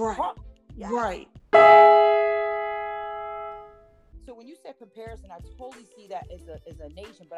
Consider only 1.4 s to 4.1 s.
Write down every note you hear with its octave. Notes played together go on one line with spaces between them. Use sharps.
G#4 E5